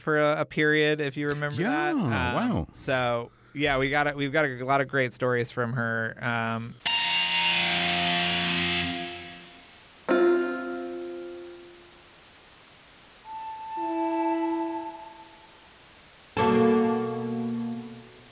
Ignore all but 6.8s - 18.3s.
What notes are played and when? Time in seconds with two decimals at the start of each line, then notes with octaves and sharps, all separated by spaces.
6.86 F2 A#5
10.09 C4 F4
13.25 A5
13.78 E4
16.37 B2 A#3 A4